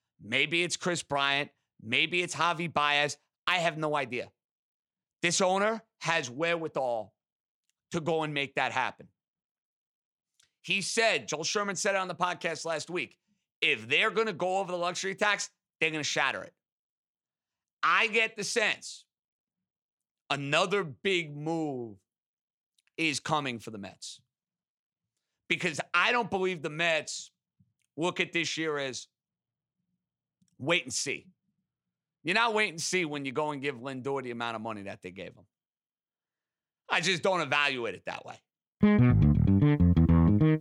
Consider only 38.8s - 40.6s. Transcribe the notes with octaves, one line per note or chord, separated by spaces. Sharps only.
G#3
B2
G#1
D2
D#1
G2
D3
F2
E2
E2
G#2
D#3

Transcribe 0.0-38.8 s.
Maybe it's Kris Bryant. Maybe it's Javi Baez. I have no idea. This owner has wherewithal to go and make that happen. He said, Joel Sherman said it on the podcast last week if they're going to go over the luxury tax, they're going to shatter it. I get the sense another big move is coming for the Mets. Because I don't believe the Mets look at this year as wait and see. You're not wait and see when you go and give Lindor the amount of money that they gave him. I just don't evaluate it that way.